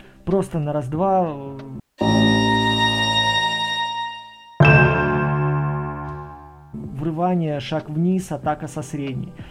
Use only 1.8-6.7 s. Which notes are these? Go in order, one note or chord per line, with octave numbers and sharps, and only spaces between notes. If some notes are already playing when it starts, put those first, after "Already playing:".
A1 A#5
D2 G6 E7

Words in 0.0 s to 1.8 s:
просто на раз-два э,